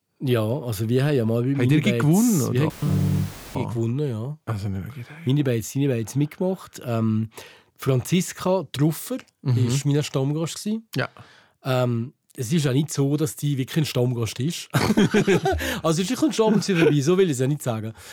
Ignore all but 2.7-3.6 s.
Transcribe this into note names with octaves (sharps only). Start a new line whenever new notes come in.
G2 D3 F#3